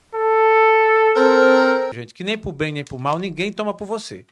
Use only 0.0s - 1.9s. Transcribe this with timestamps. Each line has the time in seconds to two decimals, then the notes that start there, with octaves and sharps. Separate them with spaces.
0.15 A4
1.15 C4 A4 A#4